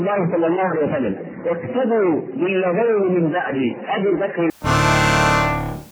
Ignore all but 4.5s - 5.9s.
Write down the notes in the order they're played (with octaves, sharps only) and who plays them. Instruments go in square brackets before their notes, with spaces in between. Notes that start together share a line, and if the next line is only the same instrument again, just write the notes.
[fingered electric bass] D1 [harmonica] D#3 A3 C4 [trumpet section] D4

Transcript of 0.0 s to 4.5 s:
الله صلى الله عليه وسلم اكتبوا بالذين من بعدي أبي بكر